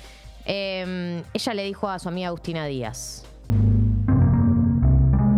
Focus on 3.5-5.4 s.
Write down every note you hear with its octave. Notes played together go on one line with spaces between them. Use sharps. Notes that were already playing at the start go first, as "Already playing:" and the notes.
Already playing: G#1 G#2 A#3
G1 F2 C3 C4
A#3
A#3
C2 C3
G3
G#3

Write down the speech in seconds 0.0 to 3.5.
Eh, ella le dijo a su amiga Agustina Díaz,